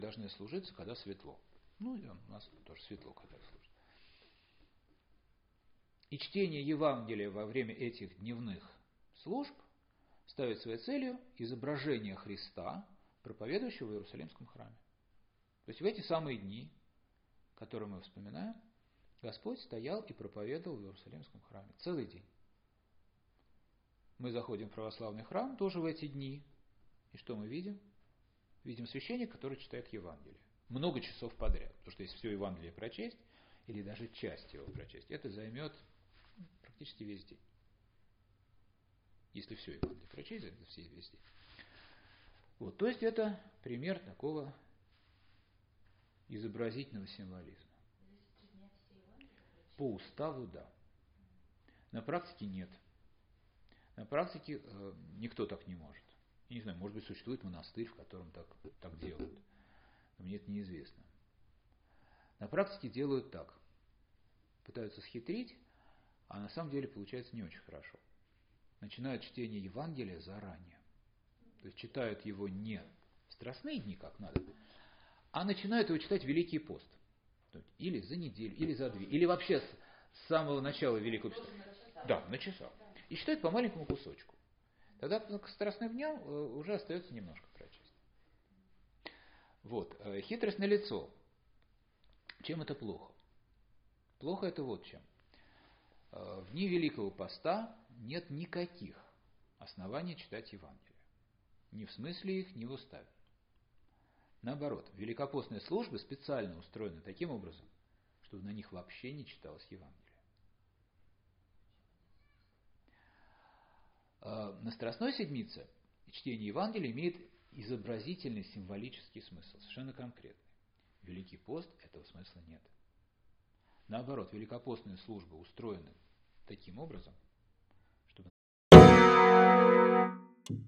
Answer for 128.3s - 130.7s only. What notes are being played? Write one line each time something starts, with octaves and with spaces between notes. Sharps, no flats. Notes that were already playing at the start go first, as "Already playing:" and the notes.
D2 D#3 F#3 A#3 B3